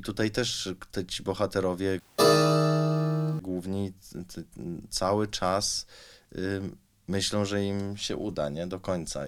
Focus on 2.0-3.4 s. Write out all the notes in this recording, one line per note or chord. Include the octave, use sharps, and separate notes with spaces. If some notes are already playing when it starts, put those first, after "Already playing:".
D#3 E4 G#4 D5